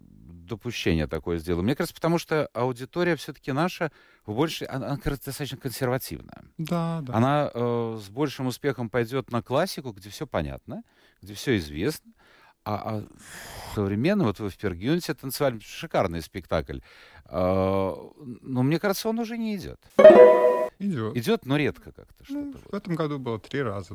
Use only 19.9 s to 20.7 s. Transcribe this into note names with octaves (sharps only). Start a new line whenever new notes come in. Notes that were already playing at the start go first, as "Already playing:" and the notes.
C#5
D#5
F4
B4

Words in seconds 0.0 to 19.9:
допущение такое сделал. Мне кажется, потому что аудитория все-таки наша в большей... Она, она, кажется, достаточно консервативная. Да, да. Она э, с большим успехом пойдет на классику, где все понятно, где все известно. А, а современно, вот вы в Пергюнте танцевали, шикарный спектакль. Э, но мне кажется, он уже не идет.